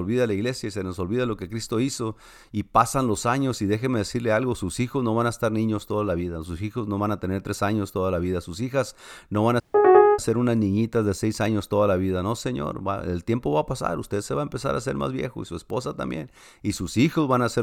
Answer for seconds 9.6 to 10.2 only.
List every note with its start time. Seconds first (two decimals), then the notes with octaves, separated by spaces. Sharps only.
9.74 G#4
9.84 F#4
9.95 G#4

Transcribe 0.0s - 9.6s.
olvida la iglesia y se les olvida lo que Cristo hizo y pasan los años y déjeme decirle algo, sus hijos no van a estar niños toda la vida, sus hijos no van a tener tres años toda la vida, sus hijas no van a